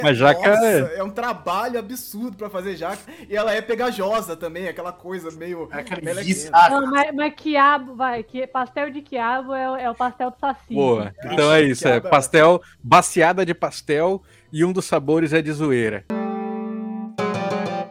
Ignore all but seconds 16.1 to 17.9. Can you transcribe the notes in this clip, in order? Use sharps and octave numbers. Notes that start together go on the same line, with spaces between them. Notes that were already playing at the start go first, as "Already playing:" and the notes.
Already playing: G3 A3
F#3 G#3
F3 G3
F#3 G#3
F3 G3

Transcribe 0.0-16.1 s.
Mas jaca nossa, é... é... um trabalho absurdo para fazer jaca. E ela é pegajosa também, aquela coisa meio. É Não, mas, mas, quiabo, vai. Que, pastel de quiabo é, é o pastel do saci. Boa. Então é isso. É pastel, baciada de pastel e um dos sabores é de zoeira.